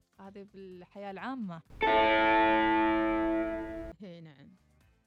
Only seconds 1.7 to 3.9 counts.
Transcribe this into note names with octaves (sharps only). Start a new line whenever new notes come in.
E4 A4